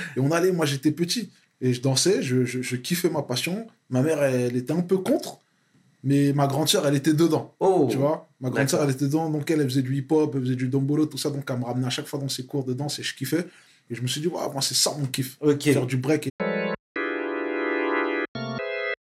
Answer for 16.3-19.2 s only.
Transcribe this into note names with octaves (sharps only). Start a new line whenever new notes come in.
F3 G3 G#3 A4 B4 C#5
D4 E4 F4 G4 G#4 B4
C3 A3 A#3 C#6 F6
G#4 B4 C5 E5